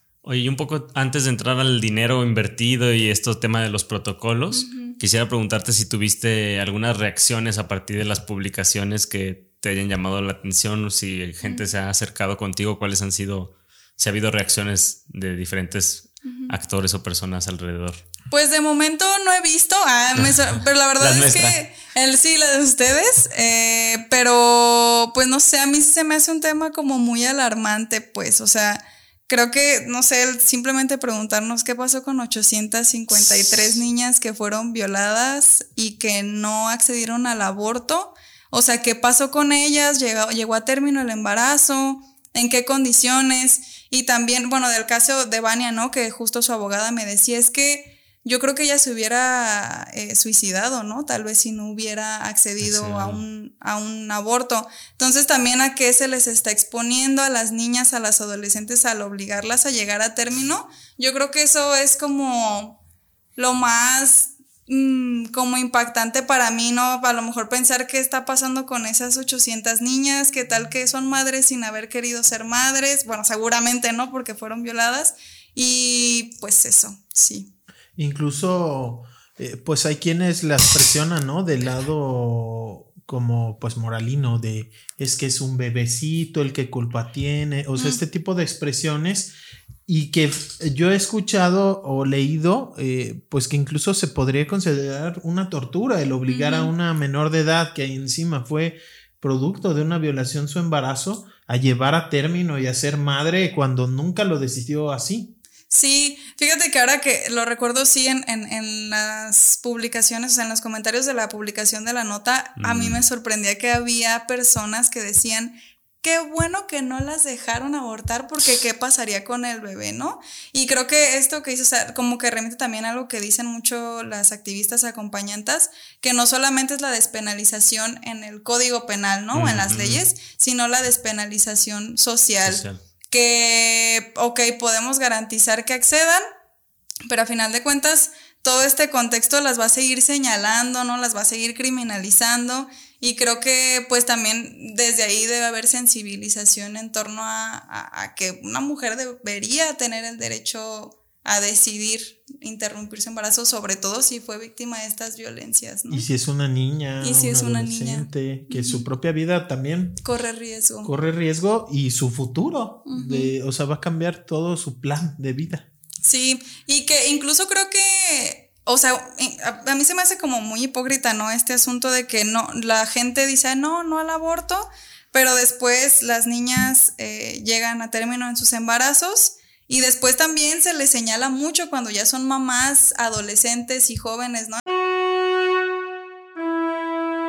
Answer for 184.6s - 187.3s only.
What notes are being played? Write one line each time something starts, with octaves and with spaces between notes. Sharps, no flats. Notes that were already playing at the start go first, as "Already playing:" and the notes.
F#4
E4